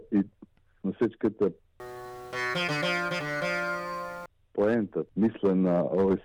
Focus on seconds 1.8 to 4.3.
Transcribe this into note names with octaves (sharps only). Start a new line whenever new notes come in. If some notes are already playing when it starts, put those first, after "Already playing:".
Already playing: B2
B2
F3
D3
F3
F3
D3
F3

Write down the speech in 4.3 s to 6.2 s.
поента, мисла на овој